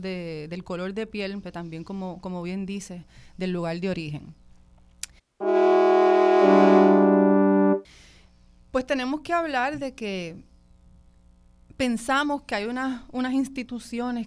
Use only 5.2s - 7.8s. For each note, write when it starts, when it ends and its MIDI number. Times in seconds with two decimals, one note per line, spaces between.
5.42 7.39 56
5.42 7.39 64
5.42 7.39 66
6.41 7.72 55
6.41 7.72 62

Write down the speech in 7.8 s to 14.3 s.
Pues tenemos que hablar de que pensamos que hay unas, unas instituciones